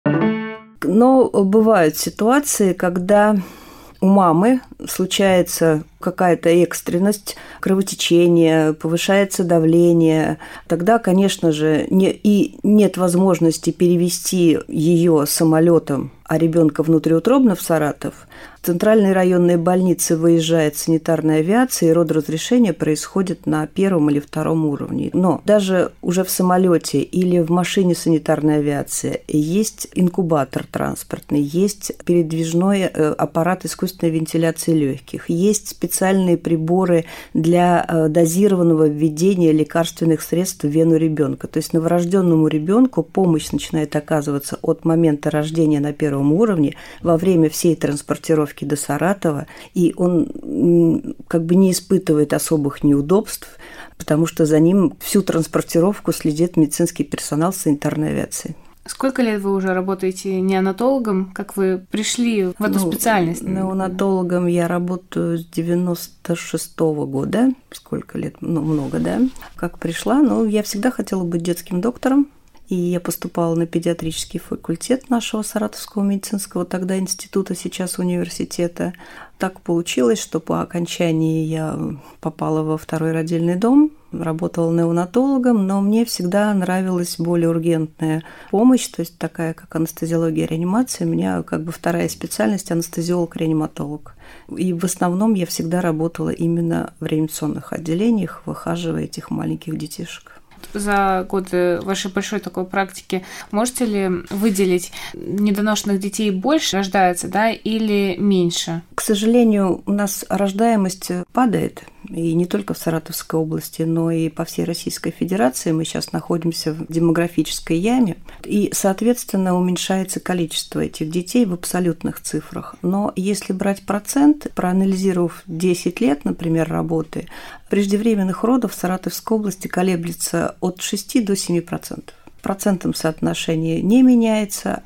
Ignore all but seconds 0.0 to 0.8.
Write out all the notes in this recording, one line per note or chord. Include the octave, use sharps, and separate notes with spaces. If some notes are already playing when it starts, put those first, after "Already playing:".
D3
E3
A3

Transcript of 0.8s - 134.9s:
Но бывают ситуации, когда у мамы случается какая-то экстренность, кровотечение, повышается давление, тогда, конечно же, не, и нет возможности перевести ее самолетом, а ребенка внутриутробно в Саратов, в центральной районной больнице выезжает санитарная авиация, и родоразрешение происходит на первом или втором уровне. Но даже уже в самолете или в машине санитарной авиации есть инкубатор транспортный, есть передвижной э, аппарат искусственной вентиляции легких, есть специальные приборы для э, дозированного введения лекарственных средств в вену ребенка. То есть новорожденному ребенку помощь начинает оказываться от момента рождения на первом уровне во время всей транспортировки до Саратова, и он как бы не испытывает особых неудобств, потому что за ним всю транспортировку следит медицинский персонал санитарной авиации. Сколько лет вы уже работаете неонатологом? Как вы пришли в эту ну, специальность? Неонатологом я работаю с 96 -го года. Сколько лет? Ну, много, да. Как пришла? Ну, я всегда хотела быть детским доктором. И я поступала на педиатрический факультет нашего Саратовского медицинского тогда института, сейчас университета. Так получилось, что по окончании я попала во второй родильный дом работала неонатологом, но мне всегда нравилась более ургентная помощь, то есть такая, как анестезиология реанимация. У меня как бы вторая специальность– анестезиолог-реаниматолог. И в основном я всегда работала именно в реанимационных отделениях, выхаживая этих маленьких детишек за годы вашей большой такой практики можете ли выделить недоношенных детей больше рождается, да, или меньше? К сожалению, у нас рождаемость падает, и не только в Саратовской области, но и по всей Российской Федерации. Мы сейчас находимся в демографической яме, и, соответственно, уменьшается количество этих детей в абсолютных цифрах. Но если брать процент, проанализировав 10 лет, например, работы, преждевременных родов в Саратовской области колеблется от 6 до 7 процентов процентном соотношении не меняется,